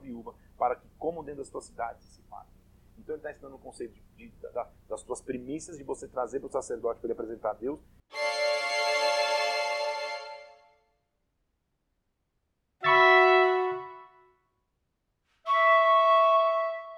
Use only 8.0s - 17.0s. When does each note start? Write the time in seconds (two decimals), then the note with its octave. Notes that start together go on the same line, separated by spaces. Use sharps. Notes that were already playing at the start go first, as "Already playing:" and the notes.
8.14 A4 C#5 D5 F5 A5 C7
12.84 F#4 E5 B5 C#6 A6
15.47 E5 C#6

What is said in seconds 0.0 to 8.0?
viúva, para que comam dentro das tuas cidades se fartem. Então ele está ensinando o conceito de, de, da, das tuas primícias de você trazer para o sacerdote para ele apresentar a Deus